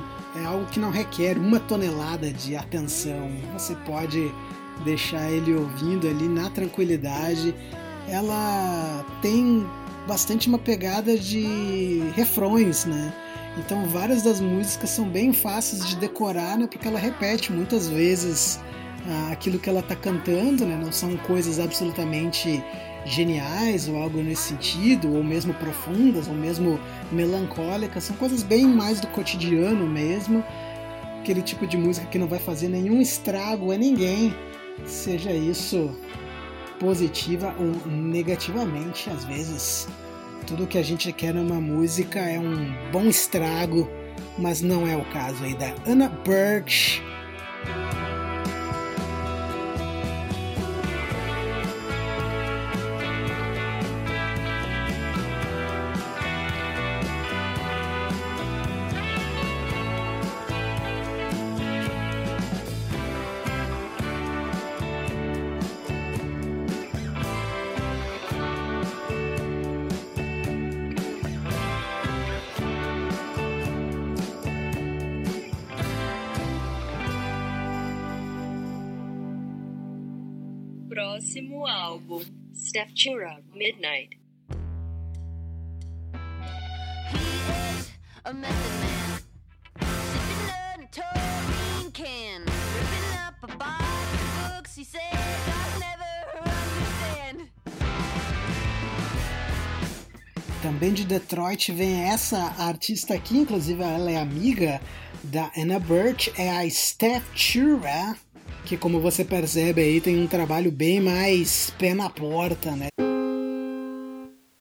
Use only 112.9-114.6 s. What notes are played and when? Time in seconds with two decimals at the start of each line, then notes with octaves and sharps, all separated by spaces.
112.98 C4 G#4